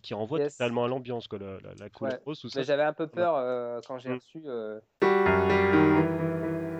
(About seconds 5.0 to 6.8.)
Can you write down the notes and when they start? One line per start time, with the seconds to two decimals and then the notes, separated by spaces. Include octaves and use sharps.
5.02 G3 F#4
5.26 F#2
5.49 G3
5.73 D#3
5.96 E3
6.19 E3
6.43 E3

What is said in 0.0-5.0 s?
qui renvoie Yes. totalement à l'ambiance quoi la, la, la couleur Ouais. rose tout ça Mais j'avais un peu peur euh, quand j'ai Mm. reçu euh,